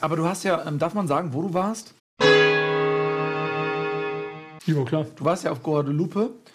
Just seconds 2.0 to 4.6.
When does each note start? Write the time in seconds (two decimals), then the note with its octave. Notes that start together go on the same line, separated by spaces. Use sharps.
2.21 D#3 C#4 G#4 B4